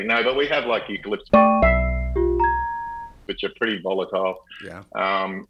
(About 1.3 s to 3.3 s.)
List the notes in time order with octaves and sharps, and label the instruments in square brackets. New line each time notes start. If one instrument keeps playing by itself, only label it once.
[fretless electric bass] A3 [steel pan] D5 [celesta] G5 C#6 D#7
[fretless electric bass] B1 [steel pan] E5 [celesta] C7
[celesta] F4 G4
A#5 G#6